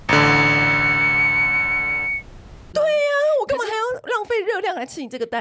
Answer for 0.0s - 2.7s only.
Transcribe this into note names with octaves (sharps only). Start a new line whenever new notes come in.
A1 D3 C#7